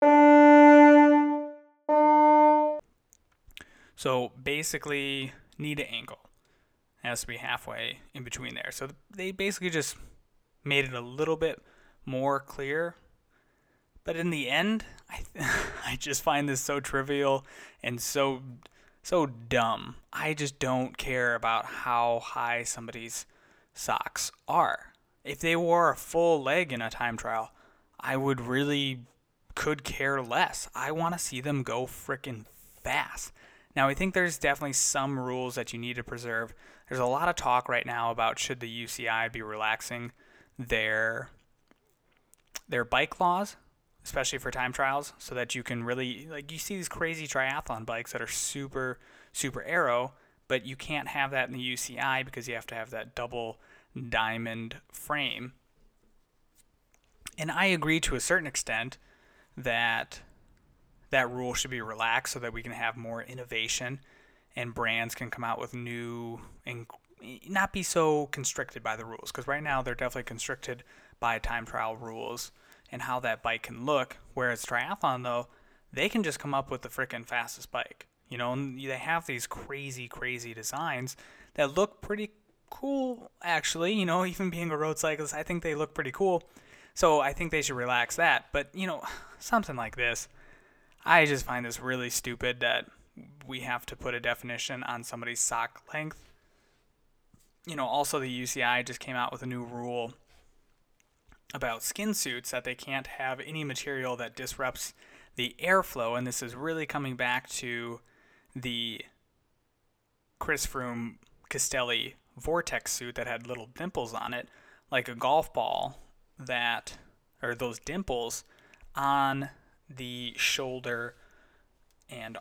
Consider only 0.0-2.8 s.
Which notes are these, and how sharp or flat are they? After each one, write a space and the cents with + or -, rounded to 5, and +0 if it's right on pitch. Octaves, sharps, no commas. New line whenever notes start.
D4 +5
D4 +45